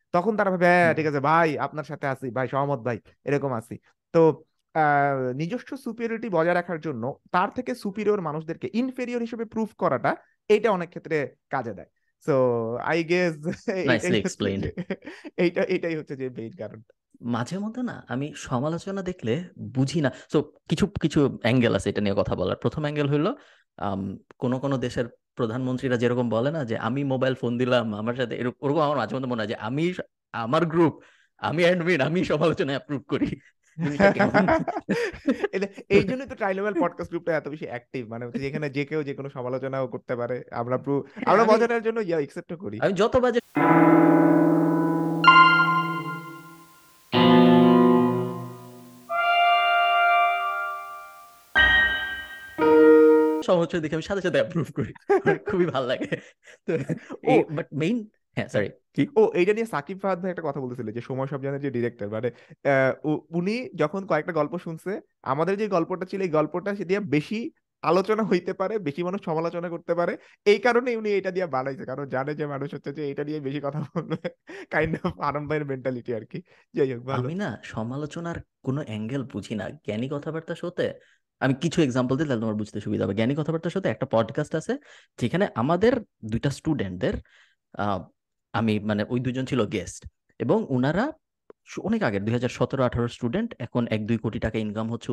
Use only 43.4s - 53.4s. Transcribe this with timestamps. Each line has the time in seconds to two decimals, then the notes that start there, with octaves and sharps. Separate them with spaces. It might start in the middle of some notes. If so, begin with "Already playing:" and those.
43.57 D3 E3
45.24 C6 F6
47.14 B2 F3
49.11 G4 D#5 F5 D6
51.56 G6 A#6 F#7 G7
52.58 D#4 A#4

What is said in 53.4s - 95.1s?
সমালোচনা দেখি আমি সাথে সাথে অ্যাপ্রুভ করি। খুবই ভালো লাগে। তো ও বাট মেইন হ্যাঁ সরি কি? ও এইটা নিয়ে সাকিব ফাহাদ ভাই একটা কথা বলতেছিল যে সময় সব জানের যে ডিরেক্টর মানে উনি যখন কয়েকটা গল্প শুনছে আমাদের যে গল্পটা ছিল এই গল্পটা সে দিয়ে বেশি আলোচনা হইতে পারে, বেশি মানুষ সমালোচনা করতে পারে। এই কারণে উনি এটা দিয়ে বানাইছে, কারণ জানে যে মানুষ হচ্ছে যে এটা নিয়ে বেশি কথা বলবে। কাইন্ড অফ আনন্দ ভাইয়ের মেন্টালিটি আর কি। যাই হোক আমি না সমালোচনার কোনো অ্যাঙ্গেল বুঝি না। জ্ঞানী কথাবার্তা শোতে আমি কিছু এক্সাম্পল দিই তাহলে তোমার বুঝতে সুবিধা হবে। জ্ঞানী কথাবার্তা শোতে একটা পডকাস্ট আছে, যেখানে আমাদের দুইটা স্টুডেন্টদের আমি মানে ওই দুজন ছিল গেস্ট এবং উনারা সু- অনেক আগের, দুই হাজার সতেরো আঠারো স্টুডেন্ট এখন এক দুই কোটি টাকা ইনকাম হচ্ছে